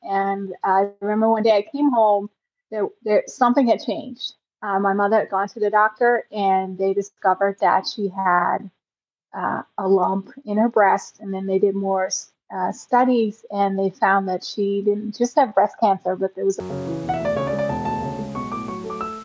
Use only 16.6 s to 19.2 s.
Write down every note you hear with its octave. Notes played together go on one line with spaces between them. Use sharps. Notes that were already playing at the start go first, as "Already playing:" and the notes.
Already playing: F#2
C#3
E3
E1
F#5
E5
D2
D5
C#3 C#5
D5
G#3
D5
E1 A5
D2 A5
C#3
G#3
B1 C#6
A2 D6
F#3 C#6
A3
D6
E6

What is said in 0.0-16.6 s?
And I remember one day I came home, there, there something had changed. Uh, my mother had gone to the doctor and they discovered that she had uh, a lump in her breast. And then they did more uh, studies and they found that she didn't just have breast cancer, but there was